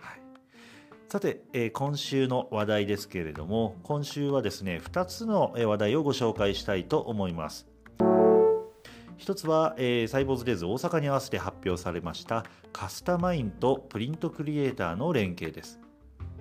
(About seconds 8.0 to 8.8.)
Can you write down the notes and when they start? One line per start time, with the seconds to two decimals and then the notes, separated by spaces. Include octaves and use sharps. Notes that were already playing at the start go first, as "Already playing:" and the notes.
Already playing: A2 F#3 A3
8.16 A4